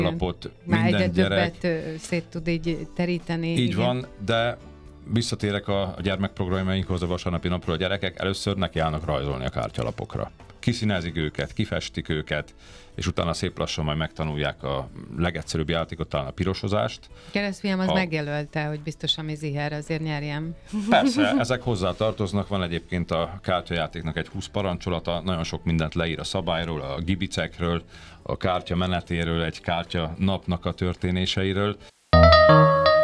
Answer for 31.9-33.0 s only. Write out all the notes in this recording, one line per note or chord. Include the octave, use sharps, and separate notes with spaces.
E2 D#5
E5
D#5
D#3 C#5
D#5